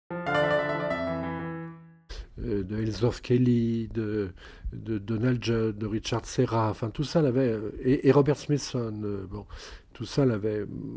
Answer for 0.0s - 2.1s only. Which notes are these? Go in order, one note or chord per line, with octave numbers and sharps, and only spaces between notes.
F3
D3 F5
D5
F3 E5
D5
D3 E5
E5
F3
D5
F2 E5
E3
E3
E3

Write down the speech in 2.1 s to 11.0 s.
de Kelly, de, Donald Judd, de Richard Serra, enfin et, Robert Smithson, bon, tout ça l'avait